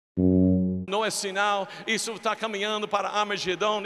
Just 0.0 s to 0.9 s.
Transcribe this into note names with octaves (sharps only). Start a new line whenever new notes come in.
F#2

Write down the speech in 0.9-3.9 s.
Não é sinal. Isso está caminhando para Armagedon.